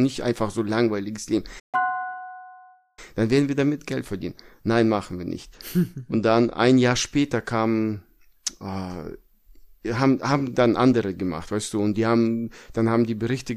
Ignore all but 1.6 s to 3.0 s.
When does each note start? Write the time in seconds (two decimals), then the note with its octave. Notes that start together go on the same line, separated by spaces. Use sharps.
1.74 F#5 C6 F#6